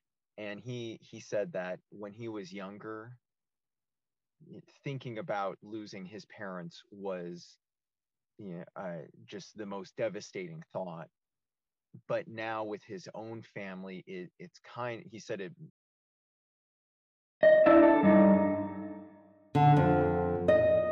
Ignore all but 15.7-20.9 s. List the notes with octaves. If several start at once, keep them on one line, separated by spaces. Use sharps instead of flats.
D#5
D4 E4 D5 E5
A4
G2 D#4
D3
F2
D#5